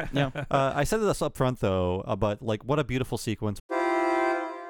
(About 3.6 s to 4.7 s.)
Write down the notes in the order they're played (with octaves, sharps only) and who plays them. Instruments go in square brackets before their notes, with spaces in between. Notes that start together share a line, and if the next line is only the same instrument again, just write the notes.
[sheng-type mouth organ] E4 F4 G4 C5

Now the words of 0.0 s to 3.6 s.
Yeah. Uh, I said this up front though, uh, but like, what a beautiful sequence!